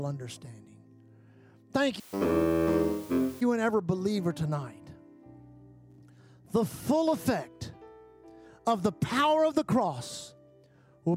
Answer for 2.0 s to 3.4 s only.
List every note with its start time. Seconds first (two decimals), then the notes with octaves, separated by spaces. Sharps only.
2.13 G2
2.21 F2
2.25 E2 G#2
2.67 G#2
3.10 F2 C3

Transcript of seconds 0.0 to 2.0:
understanding. Thank